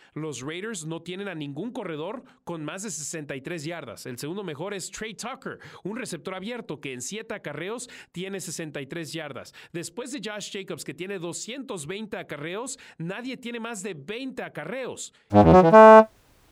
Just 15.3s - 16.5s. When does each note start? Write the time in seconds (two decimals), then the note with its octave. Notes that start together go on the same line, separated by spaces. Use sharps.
15.33 G#2
15.43 E2
15.53 F#3
15.62 E3
15.72 A3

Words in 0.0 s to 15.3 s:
los Raiders no tienen a ningún corredor con más de 63 yardas. El segundo mejor es Trey Tucker, un receptor abierto que en 7 acarreos tiene 63 yardas. Después de Josh Jacobs, que tiene 220 acarreos, nadie tiene más de 20 acarreos.